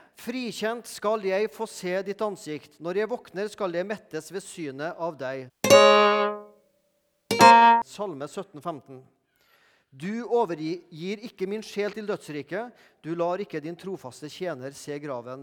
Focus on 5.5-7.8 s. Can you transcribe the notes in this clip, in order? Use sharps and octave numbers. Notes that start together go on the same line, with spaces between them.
C5
G#3 C#5
A#4
A#3 C5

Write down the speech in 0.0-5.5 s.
frikjent skal jeg få se ditt ansikt. Når jeg våkner, skal jeg mettes ved synet av deg.